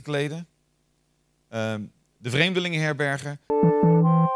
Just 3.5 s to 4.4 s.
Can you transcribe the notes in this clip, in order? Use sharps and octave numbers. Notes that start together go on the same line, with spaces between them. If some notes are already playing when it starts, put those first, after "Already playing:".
Already playing: D4 A4 D5 A5
E3
E3
C5 G5 C6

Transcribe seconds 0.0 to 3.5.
kleden. Um, de vreemdelingenherbergen,